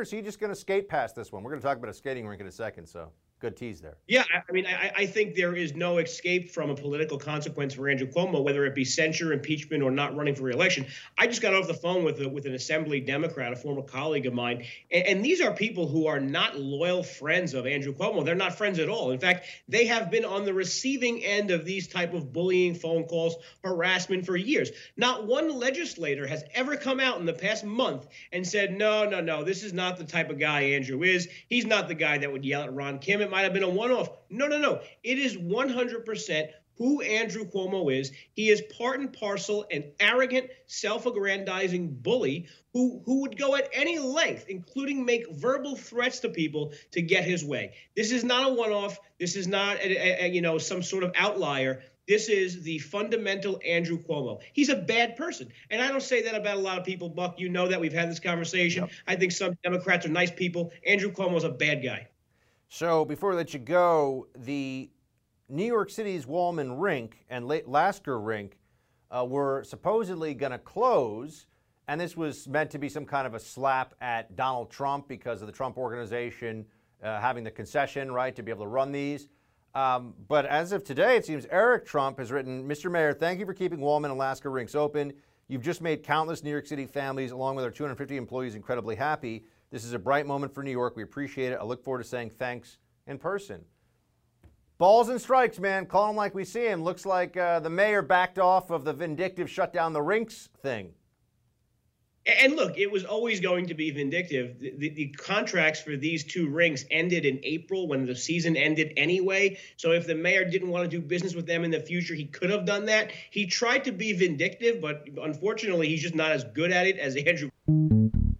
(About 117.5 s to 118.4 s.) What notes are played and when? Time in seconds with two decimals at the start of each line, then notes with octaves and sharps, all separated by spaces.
117.68 D#3
117.91 A2
118.14 D1